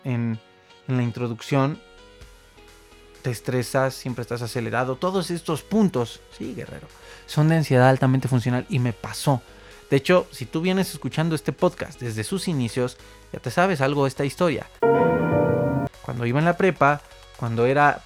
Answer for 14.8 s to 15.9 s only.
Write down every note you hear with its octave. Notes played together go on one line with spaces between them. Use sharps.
C#3 A#3 A#4
E2 B3 B4
E2 D4 D5
F1 D4 D5
F1
C#3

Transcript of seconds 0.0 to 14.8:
en la introducción, te estresas, siempre estás acelerado. Todos estos puntos, sí, guerrero, son de ansiedad altamente funcional y me pasó. De hecho, si tú vienes escuchando este podcast desde sus inicios, ya te sabes algo de esta historia.